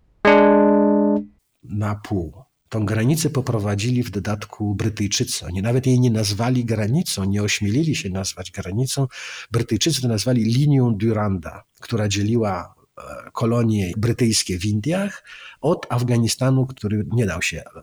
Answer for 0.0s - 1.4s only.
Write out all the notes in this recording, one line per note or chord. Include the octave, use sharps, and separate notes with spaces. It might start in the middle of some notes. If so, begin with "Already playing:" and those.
G#3 D4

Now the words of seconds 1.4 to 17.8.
na pół. Tą granicę poprowadzili w dodatku Brytyjczycy. Oni nawet jej nie nazwali granicą, nie ośmielili się nazwać granicą. Brytyjczycy to nazwali linią Duranda, która dzieliła kolonie brytyjskie w Indiach od Afganistanu, który nie dał się